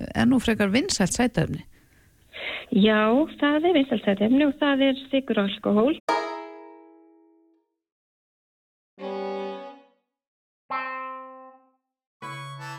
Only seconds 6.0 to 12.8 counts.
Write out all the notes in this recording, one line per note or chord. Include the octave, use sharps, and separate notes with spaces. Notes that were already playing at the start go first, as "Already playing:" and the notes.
E4 G#4 A#4
G3 B3 C#4
C4
C#3 E4 B4 C#6
E3 A5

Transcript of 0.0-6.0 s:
er nú frekar vinsælt sætafni Já, það er vinsalsætefni og það er sigur alkohól.